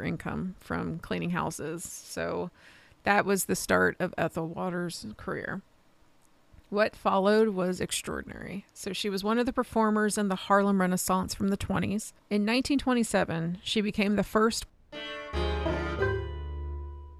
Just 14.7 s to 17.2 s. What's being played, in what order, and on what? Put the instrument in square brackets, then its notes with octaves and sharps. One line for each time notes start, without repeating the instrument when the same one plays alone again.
[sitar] A3 D4
[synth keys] D2 F4 [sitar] F3 G3 G#3
[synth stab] F#2 D#4 E4 [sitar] A2 D3 F3
[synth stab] G#2 G4 C5 [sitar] B4